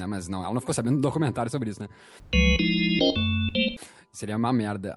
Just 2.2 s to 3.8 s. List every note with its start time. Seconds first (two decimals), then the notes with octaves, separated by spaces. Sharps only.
2.33 C#2 F3 F#3 G#3 B4
2.59 F3 G#3 D#4 E4
3.01 C#4 F4 A#4 C5 D#5 G5
3.16 F#2 A3
3.55 G3 A3 A#3 C5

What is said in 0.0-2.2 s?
Mas não, ela não ficou sabendo do documentário sobre isso, né?